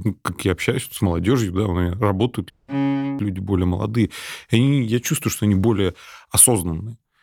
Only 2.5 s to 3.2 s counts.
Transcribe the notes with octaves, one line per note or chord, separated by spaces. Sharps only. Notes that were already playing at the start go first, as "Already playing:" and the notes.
C#3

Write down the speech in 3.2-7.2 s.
люди более молодые, и они, я чувствую, что они более осознанные,